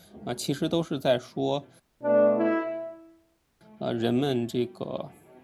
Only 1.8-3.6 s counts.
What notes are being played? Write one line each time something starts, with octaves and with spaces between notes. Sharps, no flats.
B2 A3 D4
E4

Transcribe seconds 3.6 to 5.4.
呃，人们这个